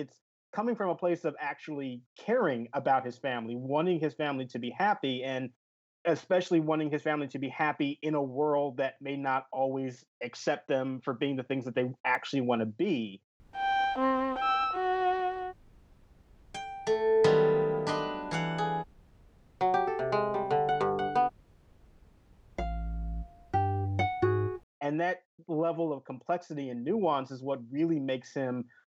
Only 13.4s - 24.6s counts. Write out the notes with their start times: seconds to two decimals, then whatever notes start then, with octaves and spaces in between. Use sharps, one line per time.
13.57 G5
13.99 C4
14.39 G5 E6
14.74 F#4
16.54 G5
16.87 A3
17.24 D#3 F#3 G3 B3 F4
17.87 D4 B4 D#5 C6
18.31 E3 F5 F#5
18.58 G#4
19.61 F#3
19.74 G4
19.87 A4
19.99 C3
20.12 G#3
20.34 G3
20.51 D3
20.69 F#5
20.81 G2
20.99 F#5
21.15 B3
22.58 A1 F5
23.54 G2 G4
23.99 F#5
24.22 G#2 F#4 G#4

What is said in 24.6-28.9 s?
And that level of complexity and nuance is what really makes him